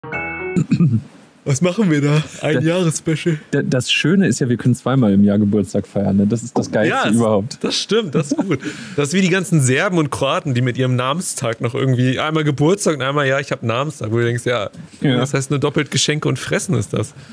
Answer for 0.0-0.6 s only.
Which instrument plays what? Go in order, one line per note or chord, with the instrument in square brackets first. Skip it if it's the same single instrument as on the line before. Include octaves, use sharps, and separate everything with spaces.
[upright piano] D#3
[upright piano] E2 E3 [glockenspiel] F#6 C#7 E7
[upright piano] F#3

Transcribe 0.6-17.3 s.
Was machen wir da? Ein Jahresspecial. Das Schöne ist ja, wir können zweimal im Jahr Geburtstag feiern. Ne? Das ist das Geilste ja, überhaupt. Das stimmt, das ist gut. Das ist wie die ganzen Serben und Kroaten, die mit ihrem Namenstag noch irgendwie einmal Geburtstag und einmal, ja, ich habe Namenstag. Wo du denkst, ja, ja, das heißt nur doppelt Geschenke und Fressen ist das.